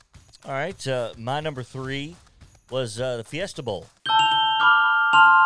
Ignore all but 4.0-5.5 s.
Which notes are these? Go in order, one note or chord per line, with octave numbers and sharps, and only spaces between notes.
A5 E6 G6 G7
F7
G7
B5 D6 F6
A5 C6 F6 F7